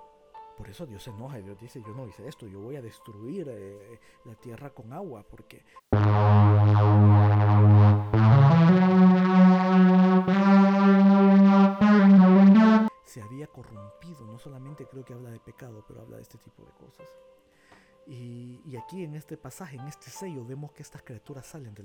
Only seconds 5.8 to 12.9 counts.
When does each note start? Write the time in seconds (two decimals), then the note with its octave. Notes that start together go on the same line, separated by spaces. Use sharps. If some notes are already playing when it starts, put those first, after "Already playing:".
5.93 G#2
8.13 A2
8.32 C#3
8.50 E3
8.69 F#3
10.28 F#3
10.33 G3
11.81 G#3
11.99 G3
12.17 F#3
12.36 G3
12.55 A3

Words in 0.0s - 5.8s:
Por eso Dios se enoja y Dios dice, yo no hice esto, yo voy a destruir eh, la tierra con agua, porque